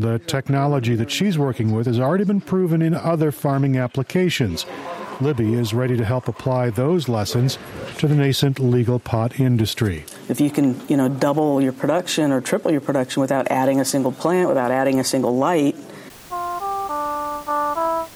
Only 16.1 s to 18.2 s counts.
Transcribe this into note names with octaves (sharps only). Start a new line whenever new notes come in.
F4
G4
D4
D4
E4